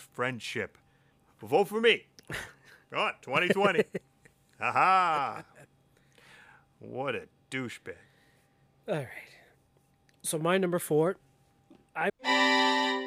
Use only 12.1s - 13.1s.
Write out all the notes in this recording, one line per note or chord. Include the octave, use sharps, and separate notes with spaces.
C4 G4 D5 A5 B5 A#6